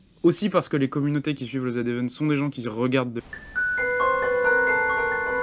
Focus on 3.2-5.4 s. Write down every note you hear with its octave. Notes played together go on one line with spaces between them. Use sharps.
A6
F#6
B4 B5 C7
C5 C6 C#6
B4 B5 A6
A#4 A#5 F#6
A4 A5 C7
C#6
A#4 A#5
A6
B4 B5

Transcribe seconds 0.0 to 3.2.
aussi parce que les communautés qui suivent le Z-Event sont des gens qui regardent de